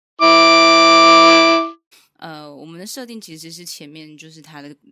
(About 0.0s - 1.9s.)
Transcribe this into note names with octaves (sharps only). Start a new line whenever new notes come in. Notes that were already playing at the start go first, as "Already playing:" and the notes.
E4 D6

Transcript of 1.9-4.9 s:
呃，我们的设定其实是前面就是他的